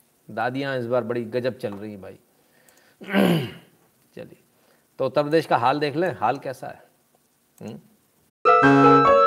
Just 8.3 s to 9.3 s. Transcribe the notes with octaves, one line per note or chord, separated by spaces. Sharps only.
A4 B4 F5 E6
C#3 G6
A#4 G#5
C#5 D5 C#6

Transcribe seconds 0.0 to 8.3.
दादियाँ इस बार बड़ी गजब चल रही हैं भाई। चलिए तो उत्तर प्रदेश का हाल देख लें। हाल कैसा है? हम्म?